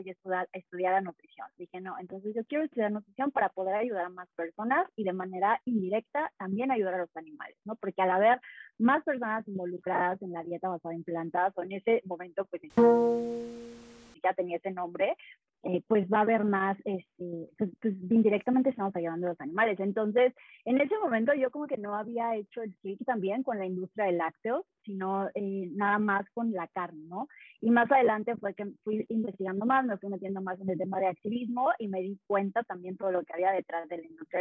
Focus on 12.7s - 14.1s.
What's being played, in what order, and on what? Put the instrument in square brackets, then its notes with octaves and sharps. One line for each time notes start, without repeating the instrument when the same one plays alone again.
[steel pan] A#3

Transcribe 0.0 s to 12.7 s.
yo estudiara, estudiara nutrición. Dije, no, entonces yo quiero estudiar nutrición para poder ayudar a más personas y de manera indirecta también ayudar a los animales, ¿no? Porque al haber más personas involucradas en la dieta basada en plantas, o en ese momento pues ni